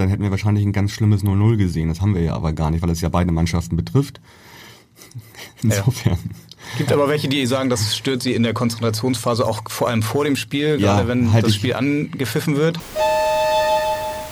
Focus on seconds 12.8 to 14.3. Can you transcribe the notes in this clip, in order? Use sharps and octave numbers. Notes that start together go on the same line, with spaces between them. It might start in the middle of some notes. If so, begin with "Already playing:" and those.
D#5 A5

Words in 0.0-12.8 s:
dann hätten wir wahrscheinlich ein ganz schlimmes 0-0 gesehen. Das haben wir ja aber gar nicht, weil es ja beide Mannschaften betrifft. Insofern. Ja. Gibt aber welche, die sagen, das stört sie in der Konzentrationsphase, auch vor allem vor dem Spiel, ja, gerade wenn halt das Spiel angepfiffen wird.